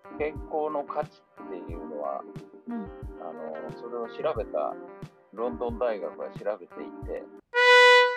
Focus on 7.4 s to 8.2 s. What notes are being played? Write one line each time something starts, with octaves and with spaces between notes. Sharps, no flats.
B4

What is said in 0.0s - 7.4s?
健康の価値っていうのは、うんあのそれを調べたロンドン大学が調べていて、